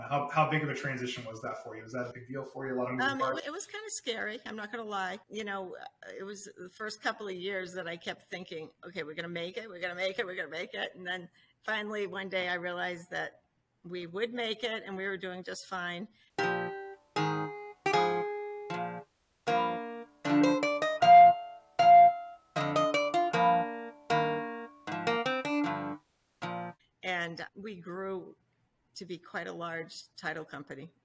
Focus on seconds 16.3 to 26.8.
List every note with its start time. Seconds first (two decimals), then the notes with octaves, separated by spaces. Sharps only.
16.38 A#2 F3 G4
17.16 G#2 D#3 G#4
17.86 G4
17.93 G#2 F3 G#4
18.70 A#2 F3
19.47 G2 F3 A#3
20.25 G2 D3 F3 D4
20.43 C5
20.63 D5
20.82 D#5
21.02 A#2 F3 F5
21.79 A#2 F3 F5
22.56 F2 D3 F3 D#5
22.76 D#5
22.94 D5
23.14 F4
23.33 G2 F3 A#3
24.10 G2 D#3 A#3
24.87 G#2 F3
25.07 A#3
25.26 C4
25.45 D4
25.64 G2 D3 F3
26.42 A#2 F3